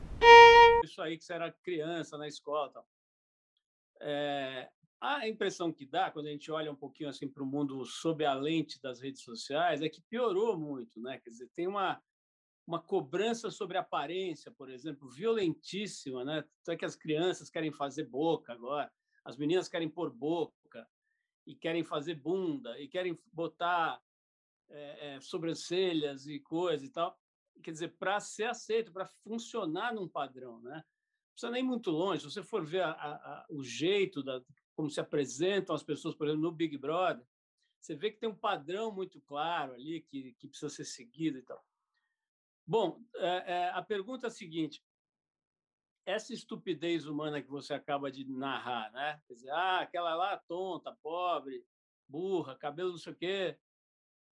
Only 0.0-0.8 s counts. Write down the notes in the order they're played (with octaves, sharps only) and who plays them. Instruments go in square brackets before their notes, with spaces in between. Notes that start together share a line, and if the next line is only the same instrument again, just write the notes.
[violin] A#4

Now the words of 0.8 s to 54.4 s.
isso aí que você era criança na escola, tal. É, a impressão que dá quando a gente olha um pouquinho assim para o mundo sob a lente das redes sociais é que piorou muito, né? Quer dizer, tem uma uma cobrança sobre aparência, por exemplo, violentíssima, né? Até que as crianças querem fazer boca agora, as meninas querem pôr boca e querem fazer bunda e querem botar é, é, sobrancelhas e coisa e tal. Quer dizer, para ser aceito, para funcionar num padrão, né? Não precisa nem muito longe. Se você for ver a, a, o jeito da como se apresentam as pessoas, por exemplo, no Big Brother, você vê que tem um padrão muito claro ali que, que precisa ser seguido e tal. Bom, é, é, a pergunta é a seguinte: essa estupidez humana que você acaba de narrar, né? Quer dizer, ah, aquela lá tonta, pobre, burra, cabelo não sei o quê,